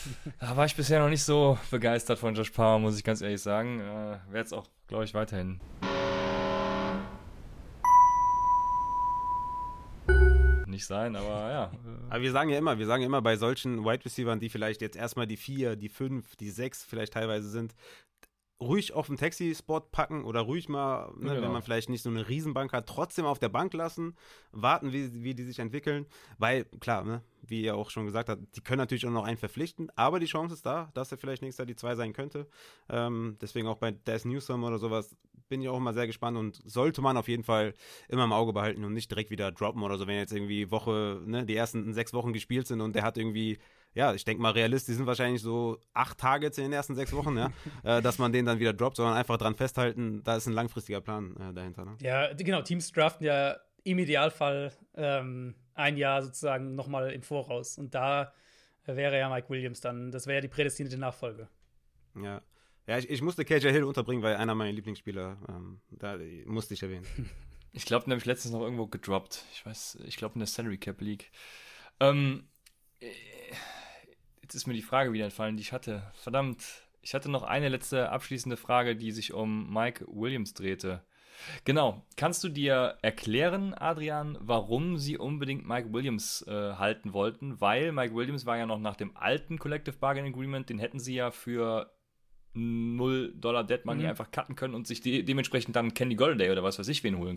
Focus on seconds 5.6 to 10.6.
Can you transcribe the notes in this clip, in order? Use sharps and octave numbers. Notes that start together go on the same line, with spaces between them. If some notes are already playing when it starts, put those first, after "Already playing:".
G3 C#4
B5
C2 F#4 F#6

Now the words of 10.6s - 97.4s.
nicht sein, aber ja. Aber wir sagen ja immer, wir sagen ja immer bei solchen Wide Receivers, die vielleicht jetzt erstmal die vier, die fünf, die sechs vielleicht teilweise sind, ruhig auf den Taxi-Spot packen oder ruhig mal, ne, genau. wenn man vielleicht nicht so eine Riesenbank hat, trotzdem auf der Bank lassen, warten, wie, wie die sich entwickeln, weil klar, ne, wie ihr auch schon gesagt habt, die können natürlich auch noch einen verpflichten, aber die Chance ist da, dass er vielleicht nächstes Jahr die zwei sein könnte. Ähm, deswegen auch bei Des Newsom oder sowas bin ich auch immer sehr gespannt und sollte man auf jeden Fall immer im Auge behalten und nicht direkt wieder droppen oder so, wenn jetzt irgendwie Woche, ne, die ersten sechs Wochen gespielt sind und der hat irgendwie ja, ich denke mal, realistisch sind wahrscheinlich so acht Targets in den ersten sechs Wochen, ja, äh, dass man den dann wieder droppt, sondern einfach dran festhalten, da ist ein langfristiger Plan äh, dahinter. Ne? Ja, genau, Teams draften ja im Idealfall ähm, ein Jahr sozusagen nochmal im Voraus. Und da wäre ja Mike Williams dann, das wäre ja die prädestinierte Nachfolge. Ja. Ja, ich, ich musste KJ Hill unterbringen, weil einer meiner Lieblingsspieler, ähm, da musste ich erwähnen. Ich glaube, den habe ich letztens noch irgendwo gedroppt. Ich weiß, ich glaube in der Salary Cap League. Ähm, jetzt ist mir die Frage wieder entfallen, die ich hatte. Verdammt, ich hatte noch eine letzte abschließende Frage, die sich um Mike Williams drehte. Genau. Kannst du dir erklären, Adrian, warum sie unbedingt Mike Williams äh, halten wollten? Weil Mike Williams war ja noch nach dem alten Collective Bargain Agreement, den hätten sie ja für null Dollar Dead Money mhm. einfach cutten können und sich de dementsprechend dann Candy Golladay oder was weiß ich wen holen